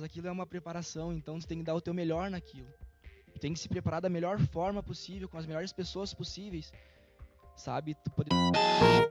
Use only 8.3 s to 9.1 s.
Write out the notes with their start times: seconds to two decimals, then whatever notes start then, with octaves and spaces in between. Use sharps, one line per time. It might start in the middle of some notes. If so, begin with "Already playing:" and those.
8.31 F2 B5
8.54 E2 F#3 G#4 D#5 A5
8.81 A#1 A#4